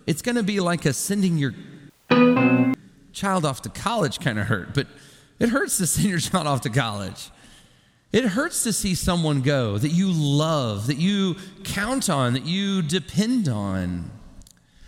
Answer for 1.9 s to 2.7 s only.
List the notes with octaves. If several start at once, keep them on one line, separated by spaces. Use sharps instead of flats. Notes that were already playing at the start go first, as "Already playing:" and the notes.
E2 B3 B4
B2 F#3 C4 C5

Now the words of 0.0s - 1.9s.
It's going to be like a sending your